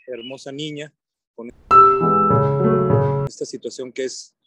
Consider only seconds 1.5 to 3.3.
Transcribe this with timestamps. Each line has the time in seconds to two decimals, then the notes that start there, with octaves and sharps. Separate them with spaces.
1.71 C3 E6
2.01 E3 G#3 B3
2.30 C#3
2.60 F#3 A3
2.90 C#3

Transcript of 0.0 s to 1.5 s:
hermosa niña con